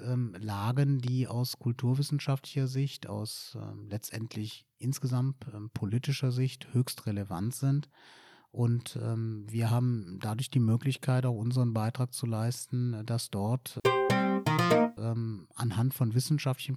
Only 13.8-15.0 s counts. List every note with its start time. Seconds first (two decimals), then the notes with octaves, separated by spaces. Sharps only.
13.85 G4 C5
14.10 G3 C4
14.46 D#3
14.59 F3
14.70 A#3 D#4